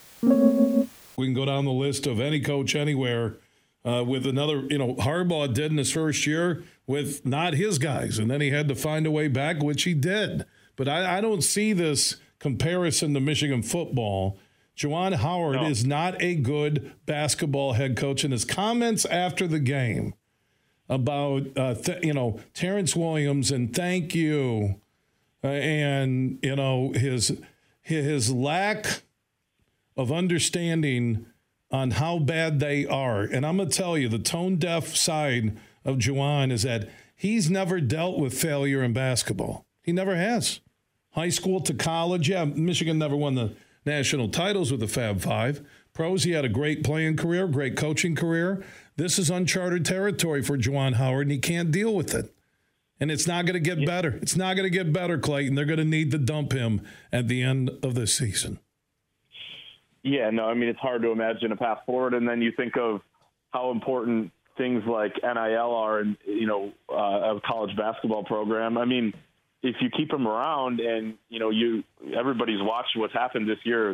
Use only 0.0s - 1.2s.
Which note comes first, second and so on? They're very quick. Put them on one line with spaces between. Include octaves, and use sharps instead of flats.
A#3 C4 C#5 A3